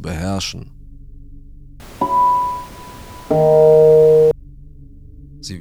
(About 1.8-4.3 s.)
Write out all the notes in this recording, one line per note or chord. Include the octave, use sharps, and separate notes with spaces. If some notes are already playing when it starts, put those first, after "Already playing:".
B5
D#3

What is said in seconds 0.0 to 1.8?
beherrschen.